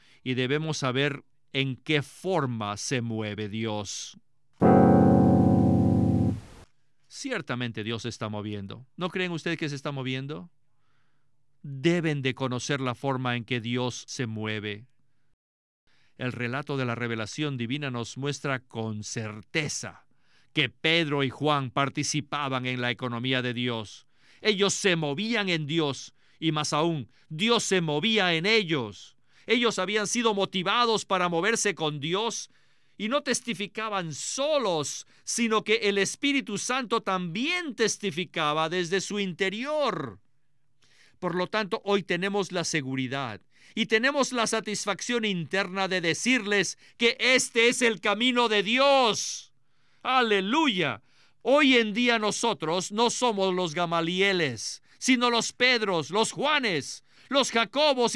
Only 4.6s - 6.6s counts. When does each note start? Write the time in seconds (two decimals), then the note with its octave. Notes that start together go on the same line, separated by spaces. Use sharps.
4.61 F#2 A2 C#3 F#3 B3 C4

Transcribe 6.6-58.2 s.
Ciertamente Dios se está moviendo. ¿No creen ustedes que se está moviendo? Deben de conocer la forma en que Dios se mueve. El relato de la revelación divina nos muestra con certeza que Pedro y Juan participaban en la economía de Dios. Ellos se movían en Dios y más aún, Dios se movía en ellos. Ellos habían sido motivados para moverse con Dios y no testificaban solos, sino que el Espíritu Santo también testificaba desde su interior. Por lo tanto, hoy tenemos la seguridad y tenemos la satisfacción interna de decirles que este es el camino de Dios Aleluya. Hoy en día nosotros no somos los Gamalieles, sino los Pedros, los Juanes, los Jacobos